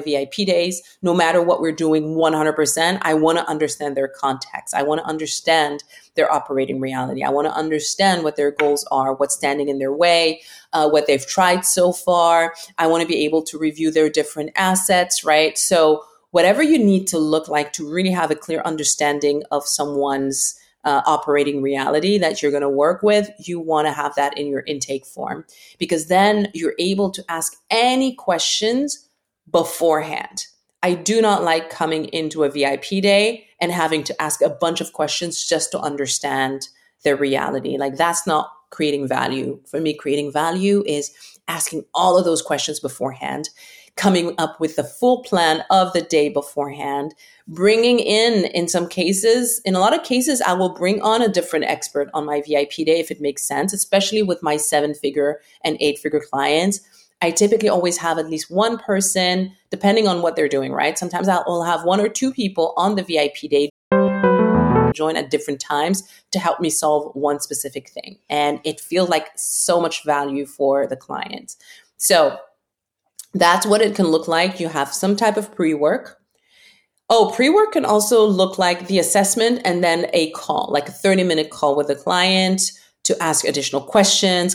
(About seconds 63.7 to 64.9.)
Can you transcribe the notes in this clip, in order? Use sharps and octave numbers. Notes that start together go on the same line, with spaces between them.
G3 C5
G3
F#3 B4
A3
E2
B2
A4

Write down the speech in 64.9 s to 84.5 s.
join at different times to help me solve one specific thing. And it feels like so much value for the client. So that's what it can look like. You have some type of pre work. Oh, pre work can also look like the assessment and then a call, like a 30 minute call with the client to ask additional questions,